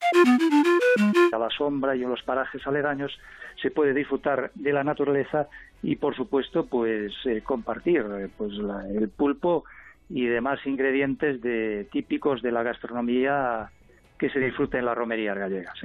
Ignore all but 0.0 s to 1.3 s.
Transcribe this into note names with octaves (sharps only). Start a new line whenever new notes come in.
F5
F4
B3
E4
D4
F4
B4
G#3
F4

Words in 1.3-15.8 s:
a la sombra y en los parajes aledaños se puede disfrutar de la naturaleza y, por supuesto, pues eh, compartir eh, pues el pulpo y demás ingredientes de, típicos de la gastronomía que se disfruta en la romería gallega.